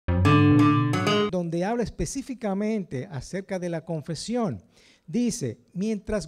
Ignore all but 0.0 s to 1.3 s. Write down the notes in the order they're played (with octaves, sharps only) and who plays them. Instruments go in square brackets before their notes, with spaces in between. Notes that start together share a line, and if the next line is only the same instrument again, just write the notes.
[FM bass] F2
F#2
[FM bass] G#2 [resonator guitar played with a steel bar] D3
[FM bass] B2
[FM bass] A2 [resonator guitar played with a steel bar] D3
[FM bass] B2
[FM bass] G#2 [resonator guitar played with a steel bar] F#3
[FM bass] A2 [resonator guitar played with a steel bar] G#3